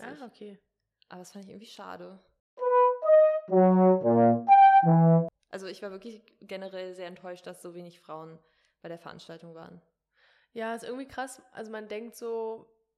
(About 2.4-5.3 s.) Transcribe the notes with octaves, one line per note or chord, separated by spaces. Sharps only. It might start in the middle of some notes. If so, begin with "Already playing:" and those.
B4
D#5
F#3
A#2
G5
E3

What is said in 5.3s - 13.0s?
Also ich war wirklich generell sehr enttäuscht, dass so wenig Frauen bei der Veranstaltung waren. Ja, ist irgendwie krass. Also man denkt so,